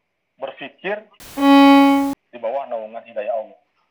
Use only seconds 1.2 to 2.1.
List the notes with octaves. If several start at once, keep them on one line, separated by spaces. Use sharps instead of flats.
C#4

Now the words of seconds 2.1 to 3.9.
di bawah naungan hidayah Allah.